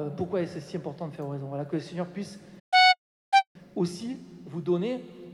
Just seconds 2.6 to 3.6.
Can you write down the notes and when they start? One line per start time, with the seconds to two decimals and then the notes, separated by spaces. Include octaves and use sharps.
2.73 F#5
3.33 G5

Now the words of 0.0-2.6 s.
pourquoi est-ce si important de faire raison. Voilà, que le Seigneur puisse